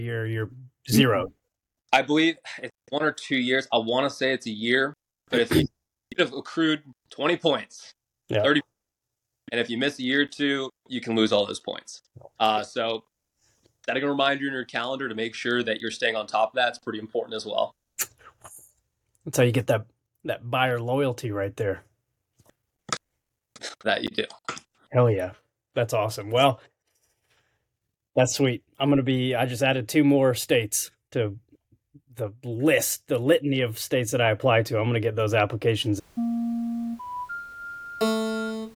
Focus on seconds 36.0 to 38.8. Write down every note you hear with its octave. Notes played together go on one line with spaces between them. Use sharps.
A#3
B5
F6
A3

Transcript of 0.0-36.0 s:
year, you're zero. I believe it's one or two years. I want to say it's a year, but if you have accrued 20 points, yeah. 30, and if you miss a year or two, you can lose all those points. Uh, so setting remind you in your calendar to make sure that you're staying on top of that. It's pretty important as well. That's how you get that that buyer loyalty right there. That you do. Hell yeah. That's awesome. Well, that's sweet. I'm going to be I just added two more states to the list, the litany of states that I apply to. I'm going to get those applications